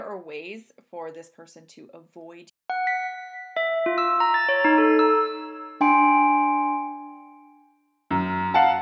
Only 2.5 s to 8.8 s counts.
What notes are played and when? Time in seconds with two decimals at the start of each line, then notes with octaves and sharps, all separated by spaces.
2.70 F#5
2.87 B6
3.56 E5
3.86 F4
3.98 E6
4.20 A#5
4.34 A6
4.49 C#5
4.65 D#4
4.78 A4
4.99 E6
5.81 D4 G5 G#5 C6 D7
8.11 F#2
8.54 F5 F#5 A5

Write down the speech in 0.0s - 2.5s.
are ways for this person to avoid